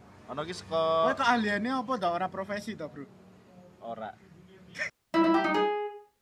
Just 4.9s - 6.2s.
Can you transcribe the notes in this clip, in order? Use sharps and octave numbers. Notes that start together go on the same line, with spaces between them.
E4
E4
G4
D#4
G#4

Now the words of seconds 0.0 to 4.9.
ono ki kowe saka keahliane apa to? Ora profesi to, Bro? ora.